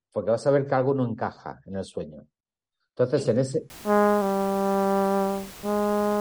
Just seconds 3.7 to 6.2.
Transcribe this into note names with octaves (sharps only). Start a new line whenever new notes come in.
G#3
G3
G#3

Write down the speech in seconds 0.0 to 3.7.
porque vas a ver que algo no encaja en el sueño. Entonces, en ese...